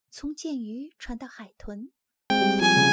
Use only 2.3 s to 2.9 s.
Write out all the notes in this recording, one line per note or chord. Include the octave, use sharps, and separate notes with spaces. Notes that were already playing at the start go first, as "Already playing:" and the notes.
Already playing: G#3 C4 G5
G3
F3 G#5
C#3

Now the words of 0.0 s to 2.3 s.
从剑鱼传到海豚，